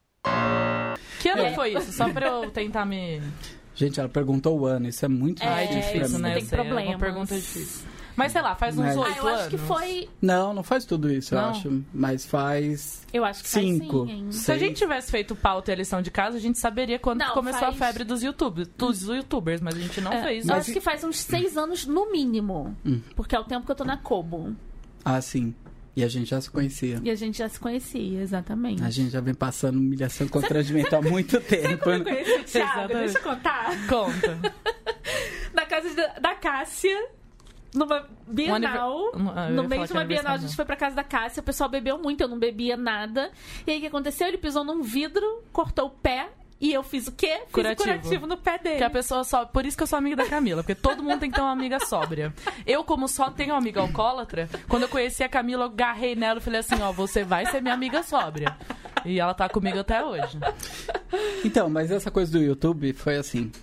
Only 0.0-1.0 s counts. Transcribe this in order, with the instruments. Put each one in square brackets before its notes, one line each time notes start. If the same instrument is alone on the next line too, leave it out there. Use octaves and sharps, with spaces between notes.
[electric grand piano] A#1 C#5 C6